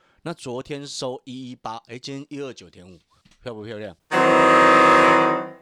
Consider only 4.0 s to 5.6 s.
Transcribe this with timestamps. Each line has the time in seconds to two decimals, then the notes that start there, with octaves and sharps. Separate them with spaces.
4.12 D#3 E3 F#3 C4 D#4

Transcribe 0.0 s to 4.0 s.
那昨天收一一八，哎，今天一二九点五，漂不漂亮？